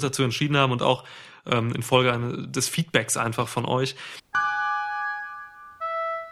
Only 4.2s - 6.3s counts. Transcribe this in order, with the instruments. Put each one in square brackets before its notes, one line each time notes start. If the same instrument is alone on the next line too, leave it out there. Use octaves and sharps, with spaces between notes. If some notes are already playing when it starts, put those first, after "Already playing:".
[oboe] G#5 [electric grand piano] D6 F#6
[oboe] E5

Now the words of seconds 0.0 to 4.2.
uns dazu entschieden haben und auch ähm, in Folge eine, des Feedbacks einfach von euch,